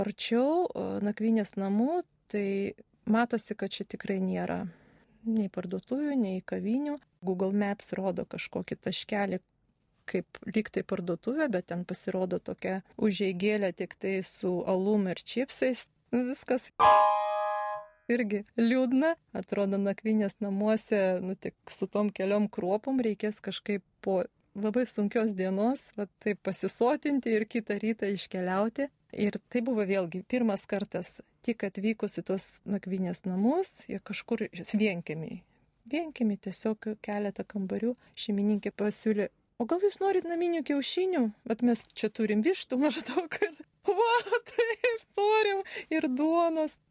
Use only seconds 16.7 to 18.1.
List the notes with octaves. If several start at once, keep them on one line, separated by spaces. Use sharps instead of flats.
D#5 G#5 B5 C6 D6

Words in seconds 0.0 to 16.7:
arčiau e, nakvynės namų, tai matosi, kad čia tikrai nėra nei parduotuvių, nei kavinių. Google Maps rodo kažkokį taškelį, kaip lygtai parduotuvė, bet ten pasirodo tokia užėgėlė tik tai su alum ir čipsais. Viskas